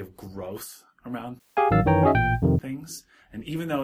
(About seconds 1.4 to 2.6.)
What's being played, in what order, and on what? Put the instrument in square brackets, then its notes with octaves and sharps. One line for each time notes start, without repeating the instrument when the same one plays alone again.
[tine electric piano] G4 G#4 F5 G#5
A1 D#3 F#3 F5 E6 A6
F#2 D#3 E3 C#5 G5 A#5
C#4 D#4 F#4 G#4 D#5 E5
A1 A#2 G5 G6
F2 C3 D#3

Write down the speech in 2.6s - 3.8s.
things. And even though